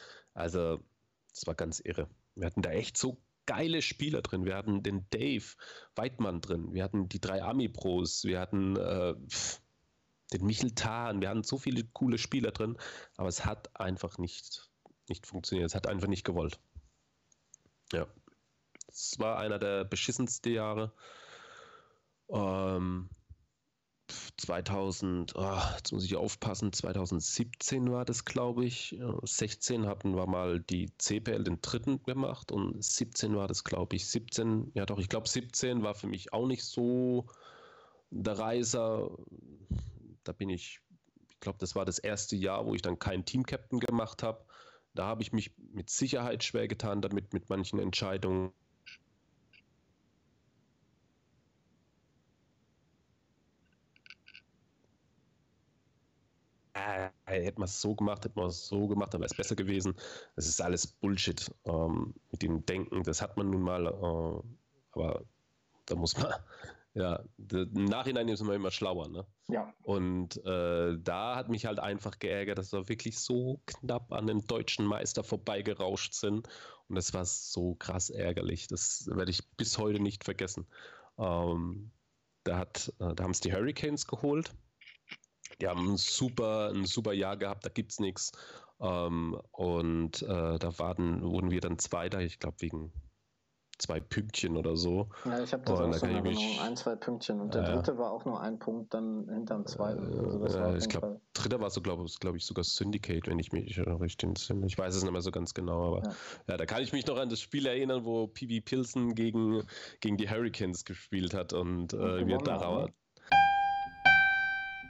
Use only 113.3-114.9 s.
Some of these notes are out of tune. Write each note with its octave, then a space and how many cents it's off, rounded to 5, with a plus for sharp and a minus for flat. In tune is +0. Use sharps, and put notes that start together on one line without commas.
G5 +30
G5 -10